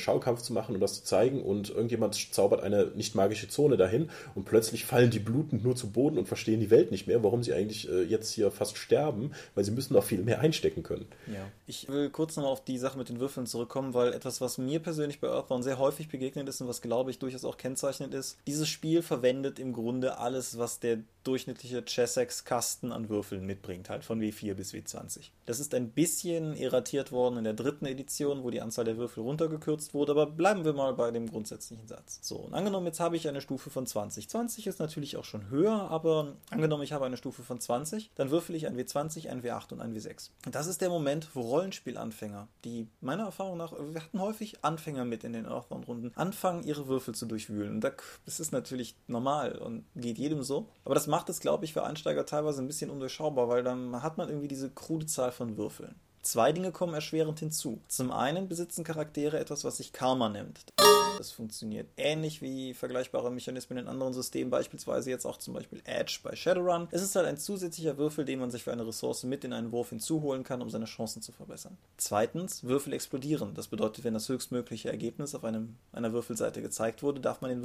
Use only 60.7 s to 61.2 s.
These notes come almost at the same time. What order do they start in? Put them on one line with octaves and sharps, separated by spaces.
D5 G#4 A#5